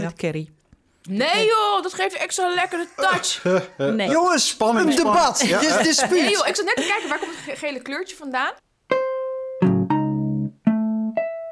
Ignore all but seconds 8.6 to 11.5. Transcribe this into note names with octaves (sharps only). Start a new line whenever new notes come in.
C5
A2 C#3 F#3
C#2 D#4 A#5
A3
E5